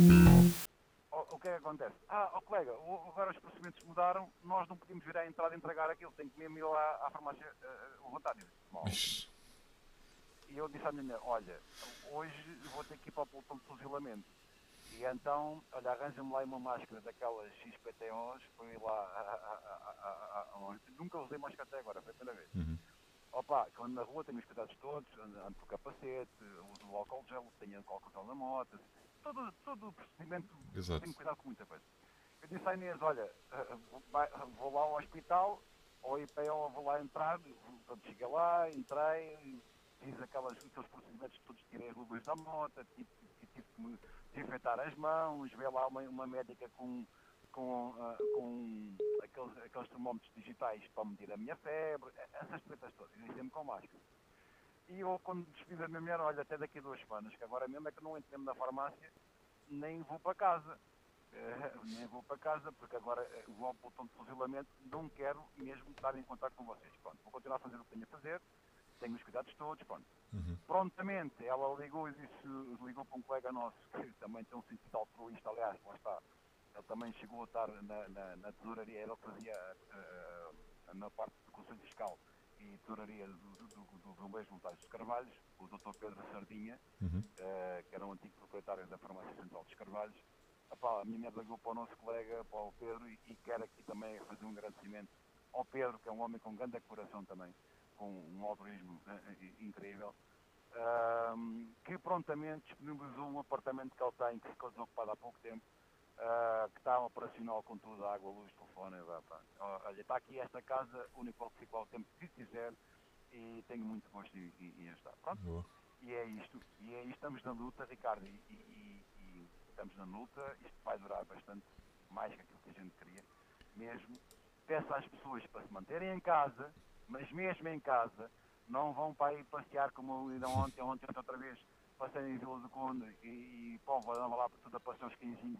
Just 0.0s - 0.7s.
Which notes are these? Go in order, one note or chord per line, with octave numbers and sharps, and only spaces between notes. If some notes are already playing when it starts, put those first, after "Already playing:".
Already playing: F3
D#2
F1